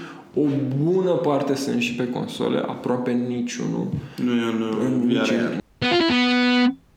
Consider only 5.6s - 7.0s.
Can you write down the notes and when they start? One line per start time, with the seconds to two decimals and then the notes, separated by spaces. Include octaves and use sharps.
5.82 B3
5.92 F4
6.01 E4
6.10 B3